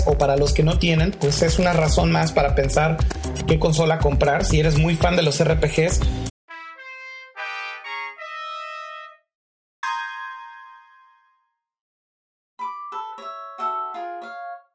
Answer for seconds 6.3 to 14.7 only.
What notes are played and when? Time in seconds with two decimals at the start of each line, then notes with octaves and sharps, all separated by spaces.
6.48 E4
6.76 C5
7.35 G4 A4 B4 D#5 G5
7.84 C#4 G#4 A#5 C#6
8.18 D#5 E5
9.83 A#5 C6 D#6 G6 G#6
12.59 B5 D6
12.92 A4 B4
13.18 C#5 E5
13.58 F#4 A4 E5 F#5
13.94 F4 G#4 A#4
14.22 C#5 F5